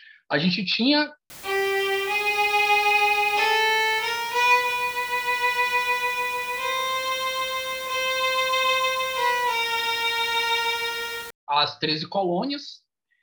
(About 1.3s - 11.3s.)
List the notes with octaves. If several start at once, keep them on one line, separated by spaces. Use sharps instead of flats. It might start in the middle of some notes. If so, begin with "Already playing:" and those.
G4
G#4
A4
A#4
B4
B4
C5
C5
B4
A#4